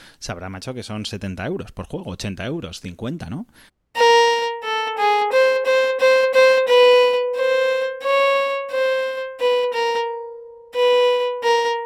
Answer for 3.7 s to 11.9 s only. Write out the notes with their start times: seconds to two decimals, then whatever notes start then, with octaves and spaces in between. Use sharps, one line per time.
3.96 A#4
4.64 A4
4.98 G#4
5.33 C5
5.66 C5
6.00 C5
6.34 C5
6.68 B4
7.36 C5
8.04 C#5
8.72 C5
9.40 B4
9.74 A#4
10.75 B4
11.43 A#4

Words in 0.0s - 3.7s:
sabrá, macho, que son 70 euros por juego, 80 euros, 50, ¿no?